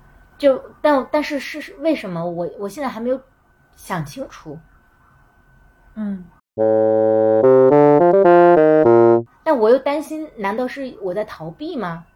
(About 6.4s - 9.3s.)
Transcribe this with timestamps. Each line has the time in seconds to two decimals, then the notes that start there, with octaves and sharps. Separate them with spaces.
6.58 A2
7.43 C3
7.71 D3
8.00 F3
8.13 G3
8.25 F3
8.56 D#3
8.85 A#2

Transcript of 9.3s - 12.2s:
但我又担心，难道是我在逃避吗？